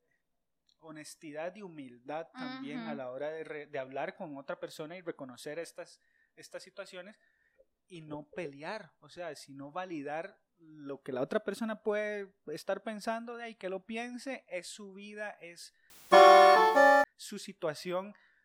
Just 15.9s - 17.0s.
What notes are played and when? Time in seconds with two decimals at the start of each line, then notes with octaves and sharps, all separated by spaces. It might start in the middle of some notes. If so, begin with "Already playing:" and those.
16.12 G3 F4 F#4 C#6
16.55 A4
16.75 C#4 D5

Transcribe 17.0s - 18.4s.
su situación,